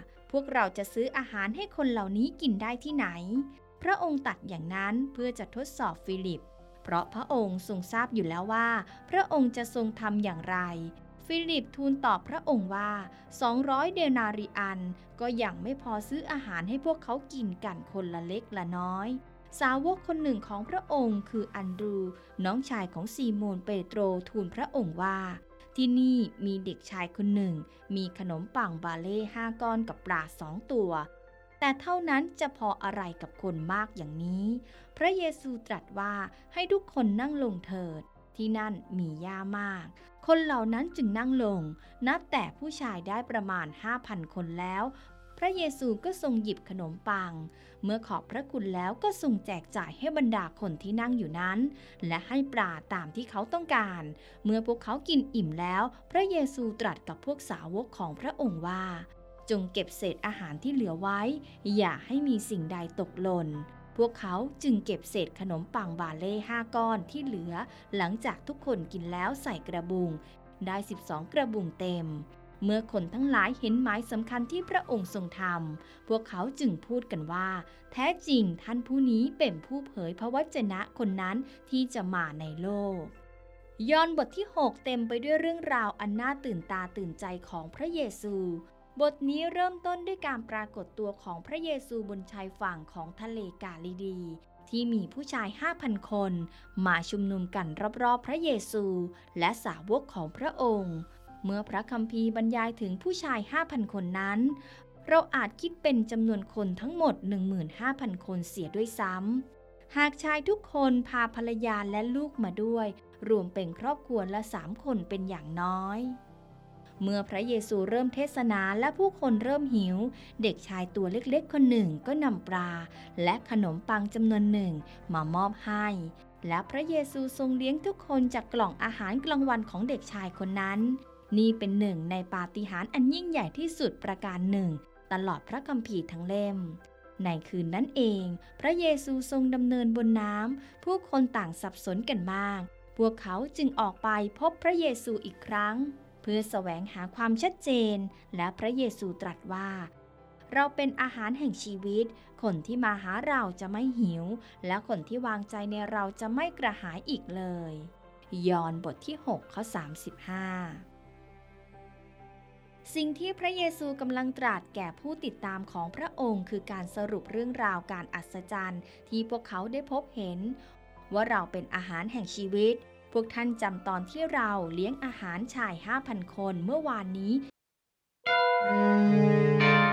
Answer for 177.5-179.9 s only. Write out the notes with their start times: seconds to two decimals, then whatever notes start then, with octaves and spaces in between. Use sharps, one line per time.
178.27 B4 F5
178.63 G#3 B4
179.01 D3
179.60 D#4 F4 D5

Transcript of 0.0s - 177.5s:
พวกเราจะซื้ออาหารให้คนเหล่านี้กินได้ที่ไหนพระองค์ตรัสอย่างนั้นเพื่อจะทดสอบฟิลิปเพราะพระองค์ทรงทราบอยู่แล้วว่าพระองค์จะทรงทำอย่างไรฟิลิปทูลตอบพระองค์ว่า 200 เดนาริอัน ก็ยังไม่พอซื้ออาหารให้พวกเขากินกันคนละเล็กละน้อยสาวกคนหนึ่งของพระองค์คืออันดรูว์น้องชายของซีโมนเปโตรทูลพระองค์ว่าที่นี่มีเด็กชายคนหนึ่งมีขนมปังบาเล่ห้าก้อนกับปลาสองตัวแต่เท่านั้นจะพออะไรกับคนมากอย่างนี้พระเยซูตรัสว่าให้ทุกคนนั่งลงเถิดที่นั่นมีหญ้ามากคนเหล่านั้นจึงนั่งลงนับแต่ผู้ชายได้ประมาณ 5,000 คนแล้ว พระเยซูก็ทรงหยิบขนมปังเมื่อขอบพระคุณแล้วก็ทรงแจกจ่ายให้บรรดาคนที่นั่งอยู่นั้นและให้ปลาตามที่เขาต้องการเมื่อพวกเขากินอิ่มแล้ว พระเยซูตรัสกับพวกสาวกของพระองค์ว่าจงเก็บเศษอาหารที่เหลือไว้อย่าให้มีสิ่งใดตกหล่นพวกเขาจึงเก็บเศษขนมปังบาเล่ห้าก้อนที่เหลือหลังจากทุกคนกินแล้วใส่กระบุง ได้ 12 กระบุงเต็ม เมื่อคนทั้งหลายเห็นหมายสำคัญที่พระองค์ทรงทำพวกเขาจึงพูดกันว่าแท้จริงท่านผู้นี้เป็นผู้เผยพระวจนะคนนั้นที่จะมาในโลก ยอห์นบทที่ 6 เต็มไปด้วยเรื่องราวอันน่าตื่นตาตื่นใจของพระเยซู บทนี้เริ่มต้นด้วยการปรากฏตัวของพระเยซูบนชายฝั่งของทะเลกาลิดีที่มีผู้ชาย 5,000 คน มาชุมนุมกันรอบๆ พระเยซูและสาวกของพระองค์ เมื่อพระคัมภีร์บรรยายถึงผู้ชาย 5,000 คนนั้น เราอาจคิดเป็นจำนวนคนทั้งหมด 15,000 คนเสียด้วยซ้ำ หากชายทุกคนพาภรรยาและลูกมาด้วย รวมเป็นครอบครัวละสามคนเป็นอย่างน้อยเมื่อพระเยซูเริ่มเทศนาและผู้คนเริ่มหิวเด็กชายตัวเล็กๆคนหนึ่งก็นำปลาและขนมปังจำนวนหนึ่งมามอบให้และพระเยซูทรงเลี้ยงทุกคนจากกล่องอาหารกลางวันของเด็กชายคนนั้นนี่เป็นหนึ่งในปาฏิหาริย์อันยิ่งใหญ่ที่สุดประการหนึ่งตลอดพระคัมภีร์ทั้งเล่มในคืนนั้นเองพระเยซูทรงดำเนินบนน้ำผู้คนต่างสับสนกันมากพวกเขาจึงออกไปพบพระเยซูอีกครั้งเพื่อแสวงหาความชัดเจนและพระเยซูตรัสว่าเราเป็นอาหารแห่งชีวิตคนที่มาหาเราจะไม่หิวและคนที่วางใจในเราจะไม่กระหายอีกเลย ยอห์นบทที่6ข้อ35 สิ่งที่พระเยซูกำลังตรัสแก่ผู้ติดตามของพระองค์คือการสรุปเรื่องราวการอัศจรรย์ ที่พวกเขาได้พบเห็นว่าเราเป็นอาหารแห่งชีวิต พวกท่านจำตอนที่เราเลี้ยงอาหารชาย 5,000 คนเมื่อวานนี้